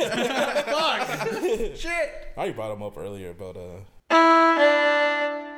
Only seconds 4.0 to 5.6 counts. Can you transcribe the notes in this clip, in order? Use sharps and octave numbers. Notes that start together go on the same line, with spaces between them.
E4
D4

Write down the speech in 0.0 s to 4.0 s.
we're. Shit. I already brought him up earlier about uh